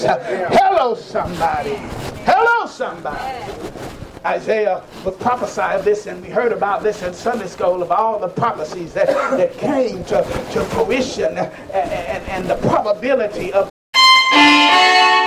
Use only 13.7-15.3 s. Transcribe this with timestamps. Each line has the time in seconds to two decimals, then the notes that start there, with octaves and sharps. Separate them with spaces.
13.94 C6
14.31 D4 F4
14.69 F#4 A4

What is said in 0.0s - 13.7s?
Hello somebody. Hello somebody Isaiah was prophesying this, and we heard about this in Sunday school of all the prophecies that, that came to, to fruition and, and, and the probability of